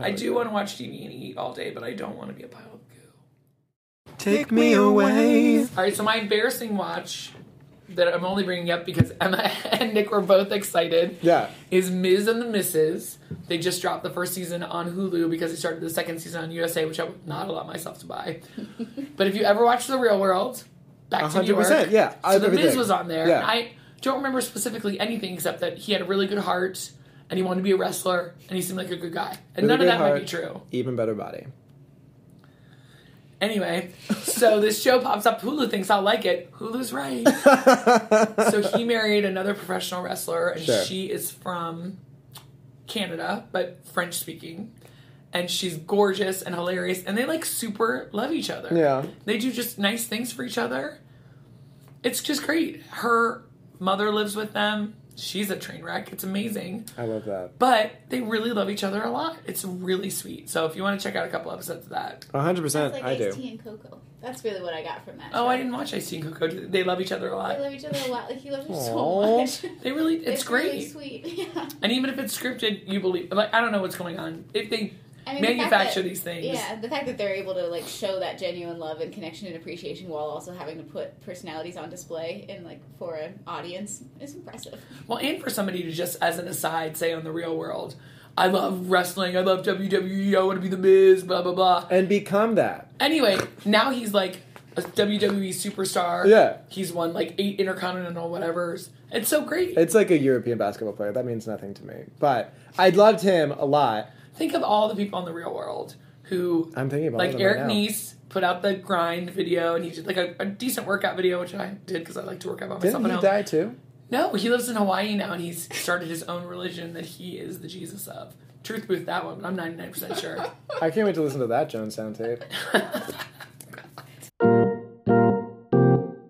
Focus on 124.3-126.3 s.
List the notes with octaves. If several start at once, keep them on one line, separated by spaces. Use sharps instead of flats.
A#2 G3 A#3 F4 A#4
A#2 G3 A#3 F4 A#4
C3 F3 A#3 G4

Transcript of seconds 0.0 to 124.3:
I do want to watch TV and eat all day, but I don't want to be a pile of goo. Take me away. All right, so my embarrassing watch that I'm only bringing up because Emma and Nick were both excited Yeah. is Ms. and the Misses. They just dropped the first season on Hulu because they started the second season on USA, which I would not allow myself to buy. but if you ever watch The Real World, back to New York, 100%, yeah, So the Miz was on there. Yeah. and I don't remember specifically anything except that he had a really good heart and he wanted to be a wrestler and he seemed like a good guy. And a none of that might be true. Even better body. Anyway, so this show pops up. Hulu thinks I'll like it. Hulu's right. so he married another professional wrestler, and Sure. she is from Canada, but French speaking. And she's gorgeous and hilarious, and they like super love each other. Yeah. They do just nice things for each other. It's just great. Her mother lives with them. She's a train wreck. It's amazing. I love that. But they really love each other a lot. It's really sweet. So if you want to check out a couple episodes of that, hundred It's percent. like I Ice do. Tea and Coco. That's really what I got from that. Oh, show. I didn't watch Ice Tea and Coco. They love each other a lot. They love each other a lot. Like he loves her so much. They really, it's, great. Really sweet. Yeah. and even if it's scripted, you believe. Like I don't know what's going on. If they I mean, the manufacture that- these things, Yeah, the fact that they're able to like show that genuine love and connection and appreciation while also having to put personalities on display in like for an audience is impressive. well, and for somebody to just, as an aside, say on the Real World, I love wrestling. I love WWE. I want to be the Miz. Blah blah blah. And become that. Anyway, now he's like a WWE superstar. Yeah. he's won like eight intercontinental whatever's. It's so great. It's like a European basketball player. That means nothing to me. But I loved him a lot. Think of all the people in the Real World who I'm thinking about like all of them Eric right put out the grind video and he did like a, a decent workout video, which I did because I like to work out by myself. Didn't at he die too? No, he lives in Hawaii now and he's started his own religion that he is the Jesus of. Truth booth that one, but I'm 99% sure. I can't wait to listen to that Jones sound tape.